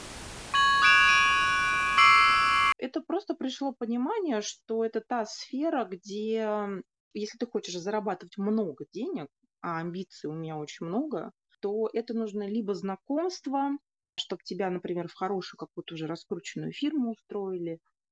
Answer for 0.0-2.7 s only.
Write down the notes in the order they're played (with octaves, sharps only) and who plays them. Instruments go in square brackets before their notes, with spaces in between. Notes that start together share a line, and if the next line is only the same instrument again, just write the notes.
[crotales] C#6 G#6 F#7
D#6 F#6 G#6 D7 E7 F7
D7 D#7
C#6 D6 E6 C7 D7 F#7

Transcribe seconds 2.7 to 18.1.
Это просто пришло понимание, что это та сфера, где, если ты хочешь зарабатывать много денег, а амбиций у меня очень много, то это нужно либо знакомство, чтобы тебя, например, в хорошую какую-то уже раскрученную фирму устроили,